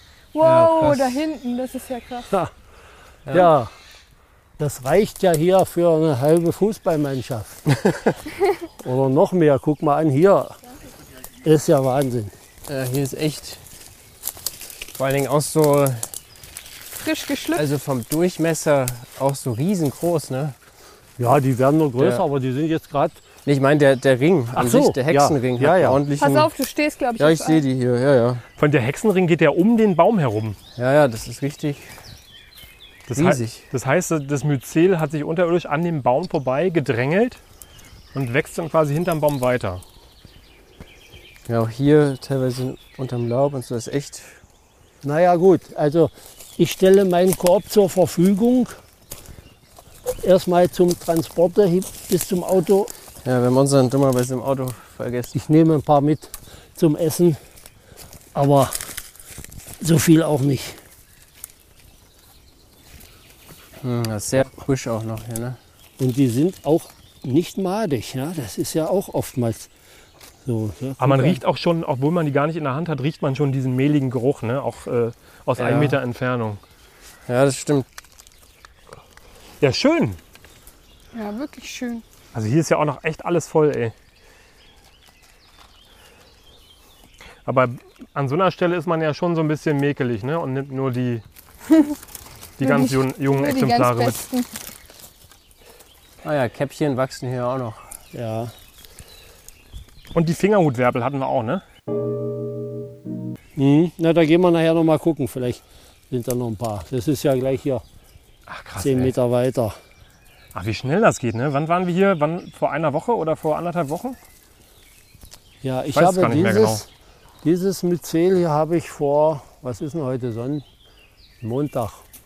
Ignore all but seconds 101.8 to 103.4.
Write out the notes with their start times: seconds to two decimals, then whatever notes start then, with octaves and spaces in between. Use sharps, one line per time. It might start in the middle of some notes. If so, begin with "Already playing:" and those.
101.87 B2 A#3 D#4 G#4 D5
103.05 B2 F#3 A#3 D#4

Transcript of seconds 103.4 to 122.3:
Hm. Na, da gehen wir nachher noch mal gucken. Vielleicht sind da noch ein paar. Das ist ja gleich hier Ach krass. 10 ey. Meter weiter. Ach, wie schnell das geht, ne? Wann waren wir hier? Wann? Vor einer Woche oder vor anderthalb Wochen? Ja, ich Weiß es habe gar nicht mehr dieses, dieses Myzel hier habe ich vor, was ist denn heute, Sonn Montag.